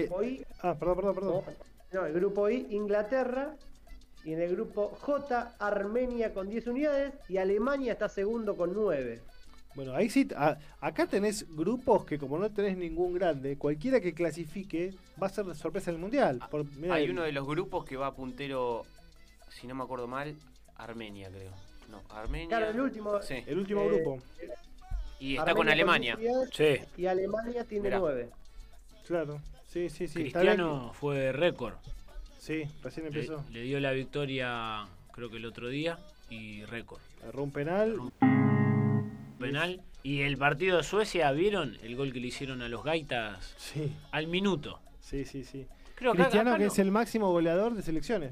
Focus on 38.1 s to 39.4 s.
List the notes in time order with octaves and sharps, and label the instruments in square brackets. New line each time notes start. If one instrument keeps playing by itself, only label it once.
[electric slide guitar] A2 C#3 G#3 [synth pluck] C4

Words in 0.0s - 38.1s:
grupo I, Ah, perdón, perdón, perdón. no, el grupo I, Inglaterra. Y en el grupo J, Armenia con 10 unidades. Y Alemania está segundo con 9. Bueno, ahí sí, a- acá tenés grupos que como no tenés ningún grande, cualquiera que clasifique va a ser la sorpresa del mundial. Por- mirá, Hay uno de los grupos que va puntero, si no me acuerdo mal, Armenia, creo. No, Armenia. Claro, el último. Sí. el último eh, grupo. Y está con Alemania. 10 unidades, Sí. Y Alemania tiene. 9. Claro. Sí, sí, sí. Cristiano fue récord. Sí, recién empezó. le dio la victoria, creo que el otro día, y récord. Agarró un penal. Un y-